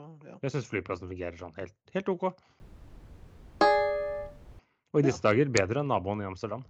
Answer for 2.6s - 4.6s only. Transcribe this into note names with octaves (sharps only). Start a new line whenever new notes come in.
G#4 D5